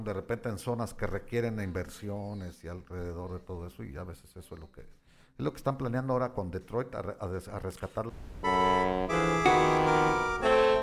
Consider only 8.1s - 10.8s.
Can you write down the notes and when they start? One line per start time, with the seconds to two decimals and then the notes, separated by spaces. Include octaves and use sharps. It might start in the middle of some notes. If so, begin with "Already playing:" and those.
8.44 F#2 A4 B5
9.09 D3 E3 F3 G#4 E5 D6
9.46 F2 D#3 B3 F#4
9.86 A#4 D6
10.41 A3 C4 C#5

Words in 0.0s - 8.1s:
De repente en zonas que requieren inversiones y alrededor de todo eso y a veces eso es lo que es lo que están planeando ahora con Detroit a, rescatar la